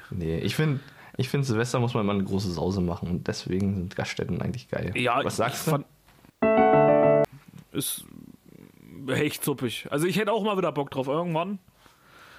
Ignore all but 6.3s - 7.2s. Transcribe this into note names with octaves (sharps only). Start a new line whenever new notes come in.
A3 E5
A3 F#5
D3 E5
D3 D5
D3 E5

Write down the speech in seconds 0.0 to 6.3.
Nee, ich finde, ich find, Silvester muss man immer eine große Sause machen und deswegen sind Gaststätten eigentlich geil. Ja, Was sagst ich du?